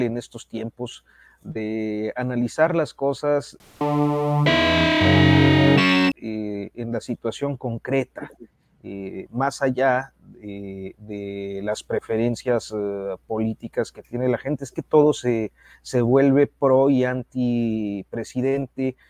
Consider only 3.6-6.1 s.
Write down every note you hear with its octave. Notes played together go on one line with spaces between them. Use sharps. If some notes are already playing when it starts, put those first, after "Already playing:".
D3
E2 D#4 E5
F#2 C#3
F#3 C#4 E7